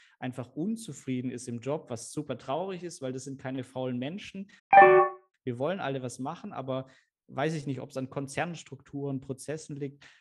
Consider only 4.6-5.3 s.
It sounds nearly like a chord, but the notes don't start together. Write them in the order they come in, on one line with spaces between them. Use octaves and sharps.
G5 D5 F#4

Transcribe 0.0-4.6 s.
einfach unzufrieden ist im Job, was super traurig ist, weil das sind keine faulen Menschen.